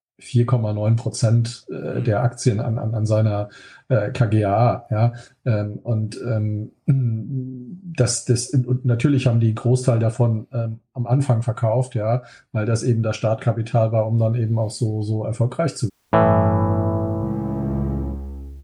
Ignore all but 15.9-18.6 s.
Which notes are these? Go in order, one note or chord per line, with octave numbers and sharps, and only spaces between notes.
G1 A2 E3
C#2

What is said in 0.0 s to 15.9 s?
4,9 Prozent äh, der Aktien an, an, an seiner äh, KGA. Ja? Ähm, und ähm, das, das, und natürlich haben die Großteil davon ähm, am Anfang verkauft, ja, weil das eben das Startkapital war, um dann eben auch so, so erfolgreich zu